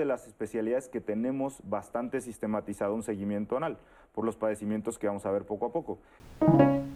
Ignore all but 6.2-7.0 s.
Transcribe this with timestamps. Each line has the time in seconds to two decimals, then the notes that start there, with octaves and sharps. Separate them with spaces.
6.41 D#4
6.47 E3
6.53 C#3
6.59 C#4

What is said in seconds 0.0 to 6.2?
las especialidades que tenemos bastante sistematizado un seguimiento anual, por los padecimientos que vamos a ver poco a poco.